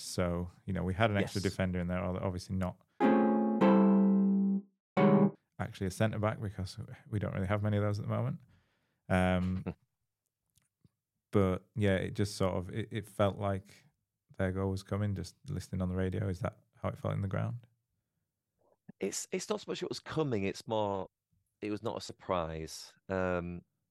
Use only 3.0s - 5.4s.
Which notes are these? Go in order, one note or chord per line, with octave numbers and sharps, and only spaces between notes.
A3 C4 C#4 F4 G#4
G3 C4 E4 A4 C5
C2 D#3 G3 G#3 C#5 F#5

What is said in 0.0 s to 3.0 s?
So you know we had an extra yes. defender in there, obviously not